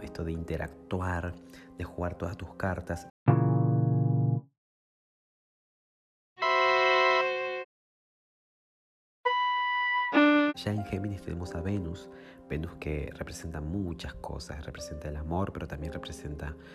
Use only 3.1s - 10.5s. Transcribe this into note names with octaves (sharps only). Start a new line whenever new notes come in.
A#2 C#3 E3
F#4 C5 E5 B5 C6
B5
D4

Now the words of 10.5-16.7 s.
Ya en Géminis tenemos a Venus, Venus que representa muchas cosas, representa el amor, pero también representa